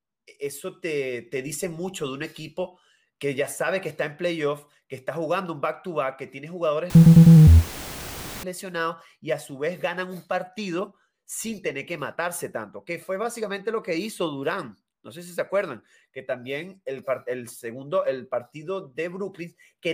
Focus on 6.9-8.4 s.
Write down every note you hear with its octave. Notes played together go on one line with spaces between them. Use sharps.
E3
E3
E3
E3
D#3
E2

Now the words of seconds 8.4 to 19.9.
lesionados y a su vez ganan un partido sin tener que matarse tanto, que fue básicamente lo que hizo Durán. No sé si se acuerdan, que también el, el segundo, el partido de Brooklyn, que